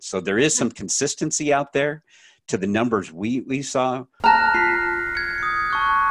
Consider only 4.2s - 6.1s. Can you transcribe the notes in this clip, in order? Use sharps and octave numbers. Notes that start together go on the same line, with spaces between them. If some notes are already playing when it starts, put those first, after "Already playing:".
A5 A#5 F6 F#6 A#6
F4 B6 C7
G#6 C#7
D#6 C#7
A5 C#6 F#6